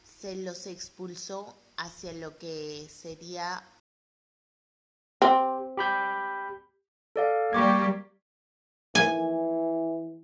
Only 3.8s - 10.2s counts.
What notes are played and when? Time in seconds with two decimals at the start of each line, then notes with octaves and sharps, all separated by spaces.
5.22 C4 G4
5.77 G4 B5 G6
7.16 A4 D5 F5
7.53 G3 A#3 G4 C#6 D6 G#6
8.95 E3 G#5